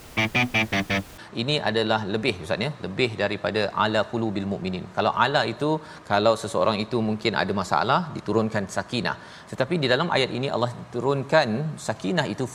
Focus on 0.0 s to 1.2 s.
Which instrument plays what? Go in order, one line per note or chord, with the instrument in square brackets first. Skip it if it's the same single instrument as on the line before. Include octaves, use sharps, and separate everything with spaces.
[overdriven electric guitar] A2
B2
A2
G2
G2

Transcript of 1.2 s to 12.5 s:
ini adalah lebih ustaz ya lebih daripada ala qulubil mu'minin. Kalau ala itu kalau seseorang itu mungkin ada masalah diturunkan sakinah. Tetapi di dalam ayat ini Allah turunkan sakinah itu